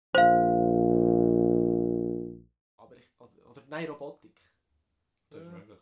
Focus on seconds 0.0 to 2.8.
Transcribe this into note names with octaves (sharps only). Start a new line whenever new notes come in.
A#1 C5 F5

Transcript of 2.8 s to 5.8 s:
aber ich, oder, oder nein, Robotik. Das ist möglich.